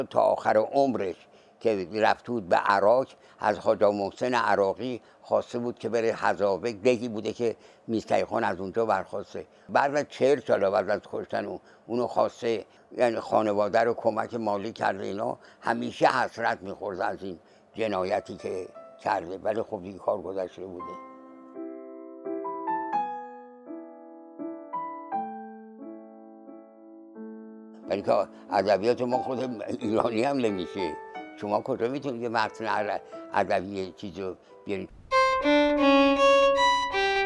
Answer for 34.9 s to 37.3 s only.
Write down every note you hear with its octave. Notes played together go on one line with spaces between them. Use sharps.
C5
D4
C#4
C#5
B5
G4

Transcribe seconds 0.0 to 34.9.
تا آخر عمرش که رفت بود به عراق از خاجا محسن عراقی خواسته بود که بره حضابه دهی بوده که میستیخان از اونجا برخواسته. بعد از چهل سال بعد از کشتن اون اونو خواسته یعنی خانواده رو کمک مالی کرده اینا همیشه حسرت می‌خورد از این جنایتی که کرده. ولی خب این کار گذشته بوده. ولی که ادبیات ما خود ایرانی هم نمیشه. شما کجا می‌تونید یه متن ادبی چیزو بیارین